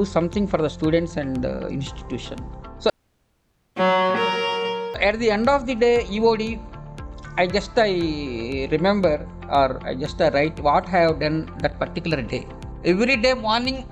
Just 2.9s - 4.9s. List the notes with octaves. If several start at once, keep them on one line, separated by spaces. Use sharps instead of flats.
F#3
A#4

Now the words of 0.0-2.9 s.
something for the students and the institution. So